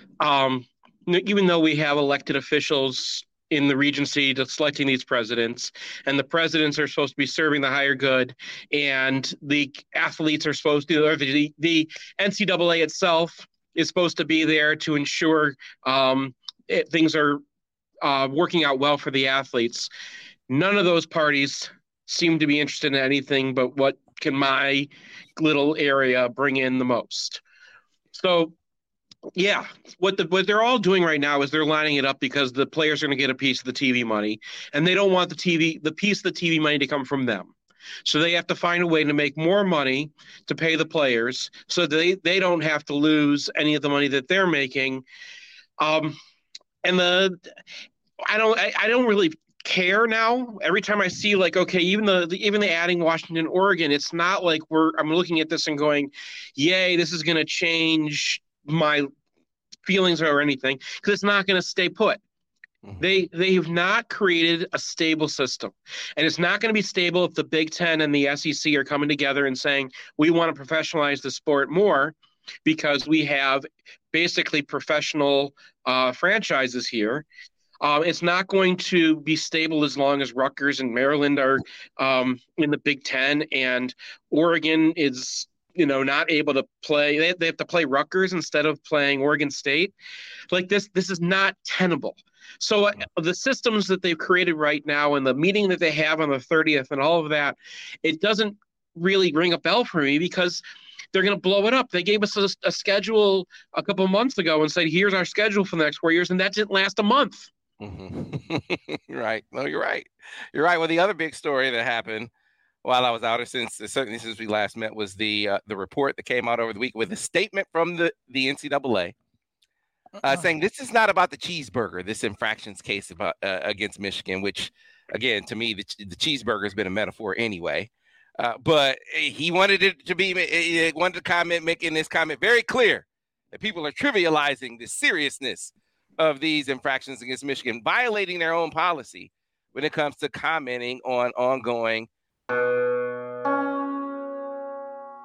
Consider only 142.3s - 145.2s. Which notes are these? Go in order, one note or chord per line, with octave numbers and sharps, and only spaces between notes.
B2
C#4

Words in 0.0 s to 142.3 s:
um, even though we have elected officials in the regency to selecting these presidents and the presidents are supposed to be serving the higher good and the athletes are supposed to or the, the ncaa itself is supposed to be there to ensure um, it, things are uh, working out well for the athletes none of those parties seem to be interested in anything but what can my little area bring in the most so yeah, what the what they're all doing right now is they're lining it up because the players are going to get a piece of the TV money, and they don't want the TV the piece of the TV money to come from them. So they have to find a way to make more money to pay the players, so they they don't have to lose any of the money that they're making. Um, and the I don't I, I don't really care now every time i see like okay even the, the, even the adding washington oregon it's not like we're i'm looking at this and going yay this is going to change my feelings or anything because it's not going to stay put. Mm-hmm. They they've not created a stable system, and it's not going to be stable if the Big Ten and the SEC are coming together and saying we want to professionalize the sport more because we have basically professional uh, franchises here. Um, it's not going to be stable as long as Rutgers and Maryland are um, in the Big Ten, and Oregon is you know not able to play they, they have to play Rutgers instead of playing Oregon State. Like this this is not tenable. So uh, the systems that they've created right now and the meeting that they have on the 30th and all of that it doesn't really ring a bell for me because they're going to blow it up. They gave us a, a schedule a couple months ago and said here's our schedule for the next four years and that didn't last a month mm-hmm. right no you're right you're right well the other big story that happened while I was out, or since certainly since we last met, was the uh, the report that came out over the week with a statement from the the NCAA uh, uh-uh. saying this is not about the cheeseburger, this infractions case about uh, against Michigan, which again to me the, the cheeseburger has been a metaphor anyway. Uh, but he wanted it to be he wanted to comment making this comment very clear that people are trivializing the seriousness of these infractions against Michigan, violating their own policy when it comes to commenting on ongoing